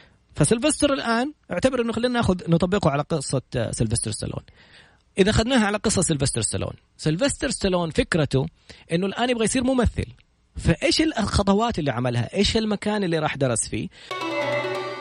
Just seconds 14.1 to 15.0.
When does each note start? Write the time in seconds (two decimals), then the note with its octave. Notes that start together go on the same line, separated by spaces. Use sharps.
14.11 F#4
14.21 E4
14.31 D4
14.41 B2 A3 C#4
14.52 D4
14.64 F#4
14.75 G4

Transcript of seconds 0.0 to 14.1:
فسيلفستر الآن أعتبر إنه خلينا نأخذ نطبقه على قصة سيلفستر ستالون. إذا اخذناها على قصة سيلفستر ستالون. سيلفستر ستالون فكرته إنه الآن يبغى يصير ممثل. فإيش الخطوات اللي عملها؟ إيش المكان اللي راح درس فيه؟